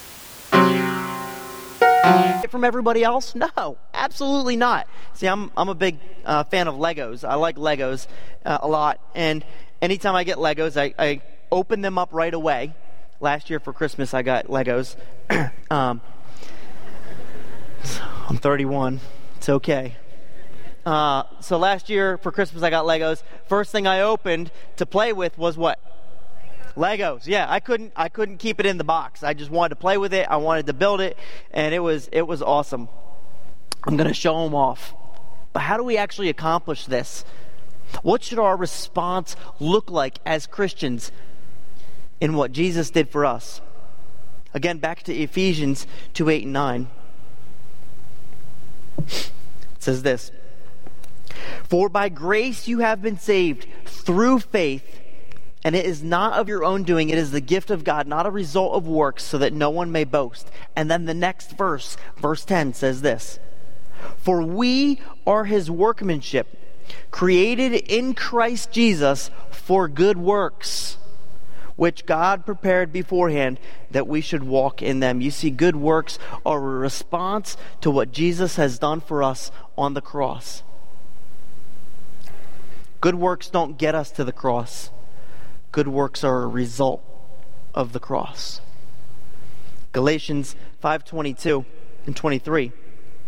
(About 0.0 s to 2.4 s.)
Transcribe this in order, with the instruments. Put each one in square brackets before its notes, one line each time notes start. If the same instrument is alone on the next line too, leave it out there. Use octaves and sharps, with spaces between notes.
[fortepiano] C3 F#3 C4
[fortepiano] A#4 [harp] F#5
[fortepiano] F3 F#3